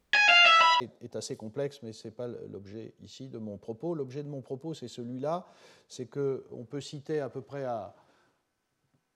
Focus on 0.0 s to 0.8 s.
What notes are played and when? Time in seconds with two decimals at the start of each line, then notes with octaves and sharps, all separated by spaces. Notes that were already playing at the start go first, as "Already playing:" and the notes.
0.15 G#5
0.29 F5
0.46 E5
0.61 B5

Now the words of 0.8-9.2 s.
est, assez complexe, mais ce n'est pas l'objet ici de mon propos. L'objet de mon propos, c'est celui-là, c'est qu'on peut citer à peu près à,